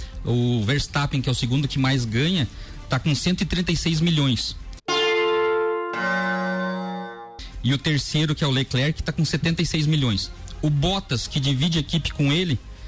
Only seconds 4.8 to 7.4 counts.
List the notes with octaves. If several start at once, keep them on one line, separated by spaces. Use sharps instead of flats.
F4 A4
A#2 F#3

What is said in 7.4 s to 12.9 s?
E o terceiro, que é o Leclerc, está com 76 milhões. O Bottas, que divide a equipe com ele,